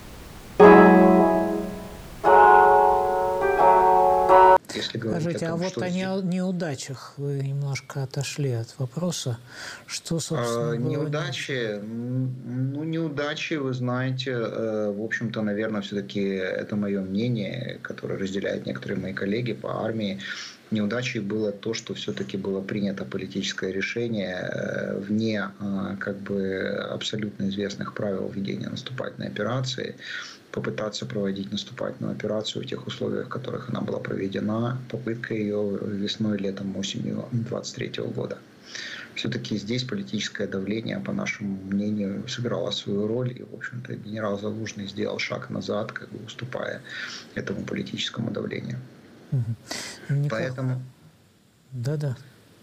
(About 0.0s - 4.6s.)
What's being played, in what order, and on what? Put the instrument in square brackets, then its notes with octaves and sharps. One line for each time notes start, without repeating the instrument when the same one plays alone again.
[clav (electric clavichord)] F#3 G#3 [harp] E4 G#4
[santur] F#3 G#3 A3
G4
F#3 A3 G#5
F#3 E5 B5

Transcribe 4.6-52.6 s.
Если Скажите, о том, а вот о здесь... неудачах вы немножко отошли от вопроса. Что, собственно, а, Неудачи, ну, неудачи, вы знаете, э, в общем-то, наверное, все-таки это мое мнение, которое разделяют некоторые мои коллеги по армии. Неудачей было то, что все-таки было принято политическое решение э, вне э, как бы абсолютно известных правил ведения наступательной операции попытаться проводить наступательную операцию в тех условиях, в которых она была проведена, попытка ее весной, летом, осенью 23 года. Все-таки здесь политическое давление, по нашему мнению, сыграло свою роль, и, в общем-то, генерал Залужный сделал шаг назад, как бы уступая этому политическому давлению. Угу. Поэтому... Да-да.